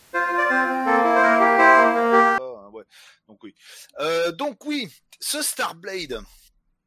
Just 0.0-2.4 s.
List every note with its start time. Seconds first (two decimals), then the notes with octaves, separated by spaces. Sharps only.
0.14 F4 C5
0.26 C5
0.32 F4
0.38 D5
0.50 C4 C5
0.68 C4
0.86 A#3 A4
1.04 E4
1.16 C5
1.22 A#3 A#4
1.40 G4
1.58 E4 C5
1.77 A#3
1.94 A#3
2.12 G4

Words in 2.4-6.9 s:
hein, ouais. Donc oui. Euh, donc oui, ce Starblade,